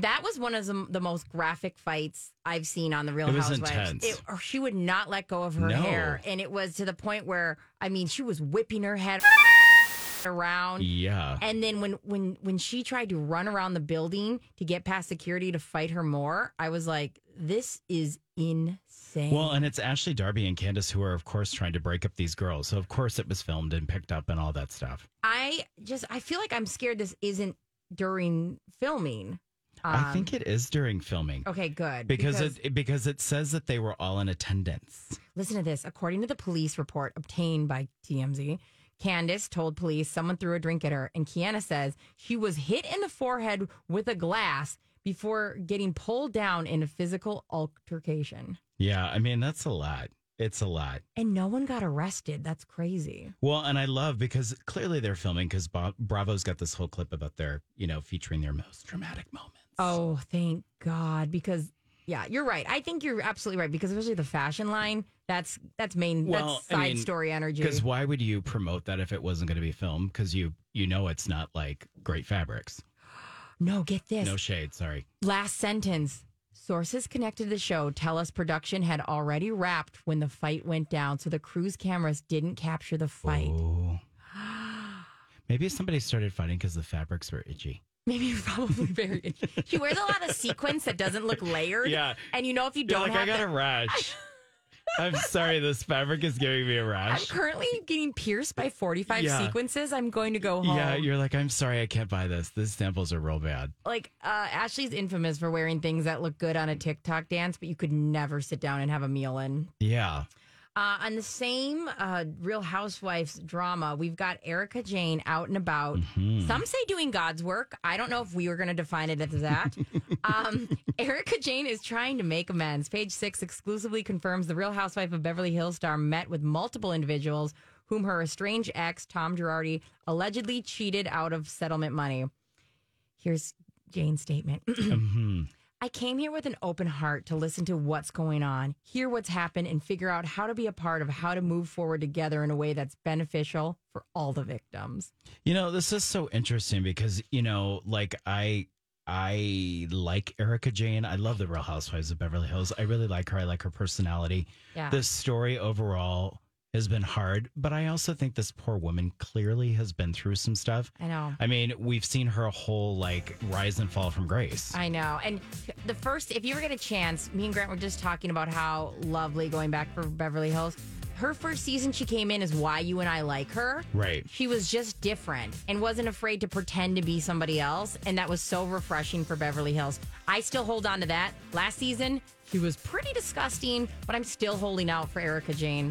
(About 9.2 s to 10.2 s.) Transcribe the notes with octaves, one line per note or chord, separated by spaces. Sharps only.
G#5
A5
D6
A#5